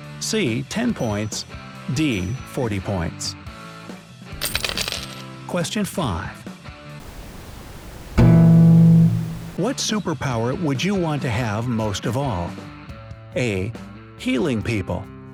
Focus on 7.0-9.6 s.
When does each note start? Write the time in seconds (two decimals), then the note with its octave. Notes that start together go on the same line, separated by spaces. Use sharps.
8.18 A#2 E3